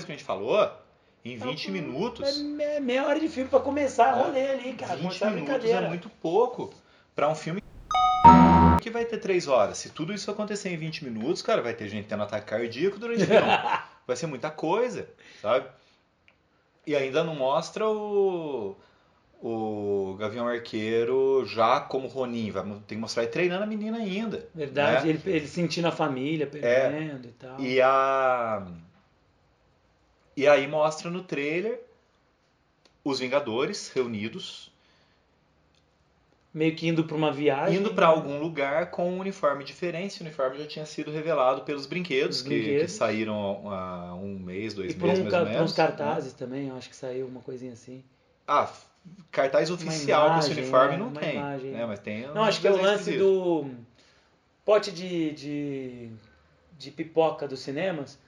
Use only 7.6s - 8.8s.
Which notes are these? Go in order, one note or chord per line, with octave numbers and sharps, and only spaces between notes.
F#5 D#6
E2 F3 G3 B3 A#5 E6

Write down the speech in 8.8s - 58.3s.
que vai ter 3 horas. Se tudo isso acontecer em 20 minutos, cara, vai ter gente tendo ataque cardíaco durante o filme. vai ser muita coisa, sabe? E ainda não mostra o o Gavião Arqueiro já como Ronin, vai tem que mostrar ele treinando a menina ainda. Verdade, né? ele, ele sentindo a família, perdendo e tal. E a E aí mostra no trailer os Vingadores reunidos, Meio que indo pra uma viagem. indo pra algum lugar com um uniforme diferente. Esse uniforme já tinha sido revelado pelos brinquedos, Os que, brinquedos. que saíram há um mês, dois E meses ou por uns cartazes também, eu acho que saiu uma coisinha assim. Ah, cartaz oficial imagem, uniforme é, não tem. imagem. né? Mas tem Não, acho que é o lance do pote de, de, de pipoca dos cinemas.